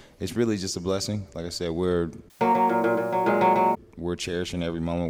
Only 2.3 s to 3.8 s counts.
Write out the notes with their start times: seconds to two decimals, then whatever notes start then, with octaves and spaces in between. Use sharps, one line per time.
2.41 F#3 A#3
2.55 F#3
2.69 A#2
2.84 A#2
2.97 A#2
3.12 F#3
3.26 A#2 G#3
3.41 F#3
3.56 F#3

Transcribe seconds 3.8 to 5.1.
we're cherishing every moment.